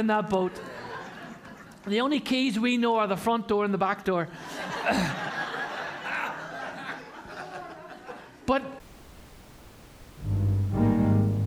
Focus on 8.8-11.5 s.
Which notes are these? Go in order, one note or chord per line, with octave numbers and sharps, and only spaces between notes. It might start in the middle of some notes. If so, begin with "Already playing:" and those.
G#1 G2
A1 G#2 D#3 G3 G#3 A#3
G#1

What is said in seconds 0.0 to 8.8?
in that boat. The only keys we know are the front door and the back door. but